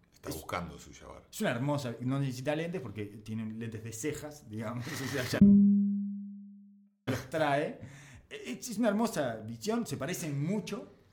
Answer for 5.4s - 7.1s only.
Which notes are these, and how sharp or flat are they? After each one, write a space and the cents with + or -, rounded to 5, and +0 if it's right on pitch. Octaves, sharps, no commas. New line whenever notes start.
G3 +45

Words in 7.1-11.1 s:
los trae. Es es una hermosa visión, se parecen mucho